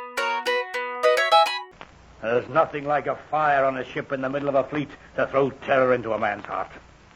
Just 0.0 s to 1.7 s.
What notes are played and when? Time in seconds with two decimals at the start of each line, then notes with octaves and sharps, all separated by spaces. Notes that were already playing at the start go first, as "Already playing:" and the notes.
Already playing: B3
0.17 F#4 A#4 C#5
0.46 F#4 B4
0.74 B3
1.03 F#4 B4 D#5
1.17 C#5 E5
1.32 F#4 E5 G#5
1.46 G#5 B5